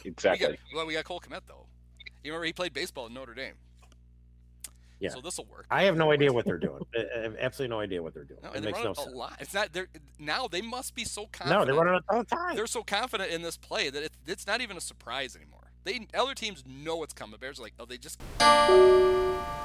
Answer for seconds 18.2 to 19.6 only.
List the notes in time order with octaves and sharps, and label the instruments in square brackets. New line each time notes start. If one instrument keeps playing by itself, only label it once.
[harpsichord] A#3 D4
[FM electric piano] F#4 D#5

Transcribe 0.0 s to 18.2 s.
We exactly. got, well, we got Cole Kmet though. You remember he played baseball in Notre Dame. Yeah. So this will work. i have no idea what they're doing I I have absolutely no idea what they're doing No, it they makes run no it a sense lot. It's not they're now they must be so no confident. they're running it all the time They're so confident in this play that it, it's not even a surprise anymore. They other teams know it's coming. The Bears are like, oh, they just